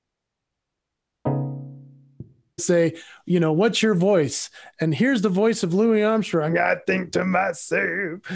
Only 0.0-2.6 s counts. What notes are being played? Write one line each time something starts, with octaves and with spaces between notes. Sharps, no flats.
C#3 A3 B3 D#4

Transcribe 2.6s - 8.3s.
say, you know, what's your voice? And here's the voice of Louis Armstrong. I think to myself,